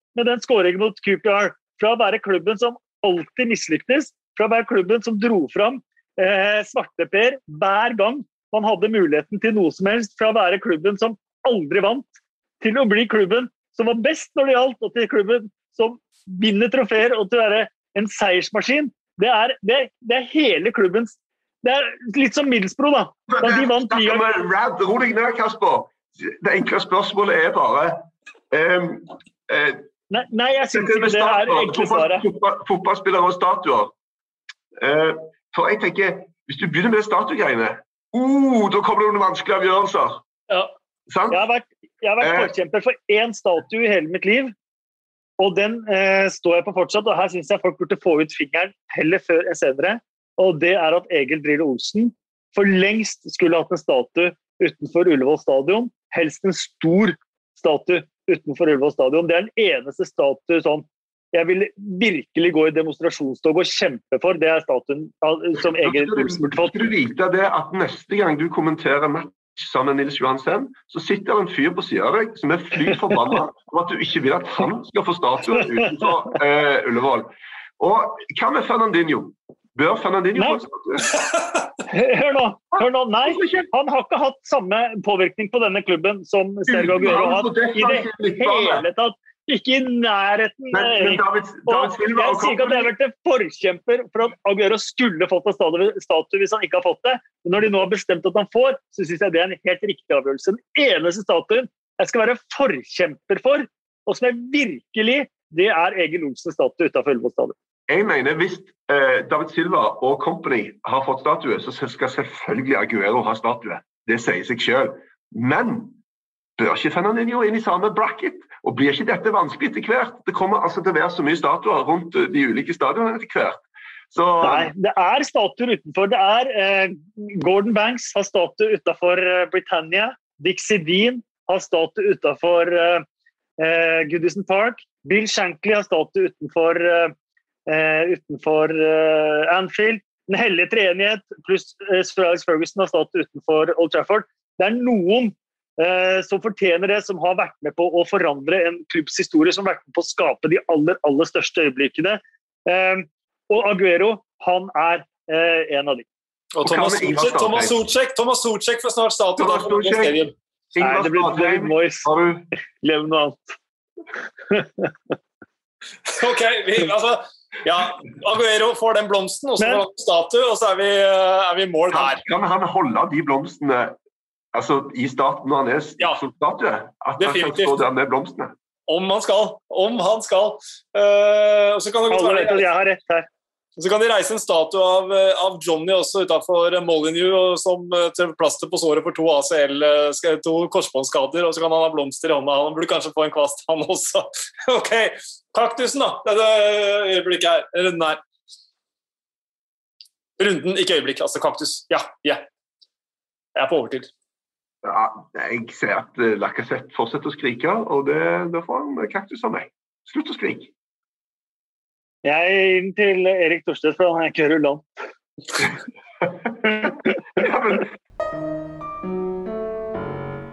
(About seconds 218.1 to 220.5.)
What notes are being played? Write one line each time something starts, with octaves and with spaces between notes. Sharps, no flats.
D#5
D#3
D6
F#3
A3
F#1